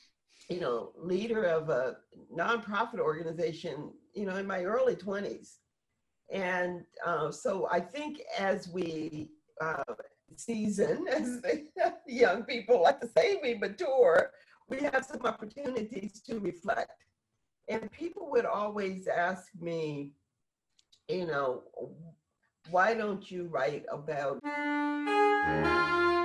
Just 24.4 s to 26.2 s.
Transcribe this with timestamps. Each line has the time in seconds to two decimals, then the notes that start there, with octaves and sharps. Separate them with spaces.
24.44 D4
25.06 G#4
25.43 D#2
25.63 F4